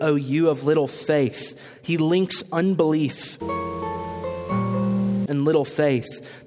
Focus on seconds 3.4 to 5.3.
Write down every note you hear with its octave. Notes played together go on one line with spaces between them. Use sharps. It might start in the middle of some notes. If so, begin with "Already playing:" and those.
Already playing: F2 E3 G#3 A#4
C#5
A4
A4
C5
A#2 G3 A#3 C#5
C5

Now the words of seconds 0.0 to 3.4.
Oh, you of little faith. He links unbelief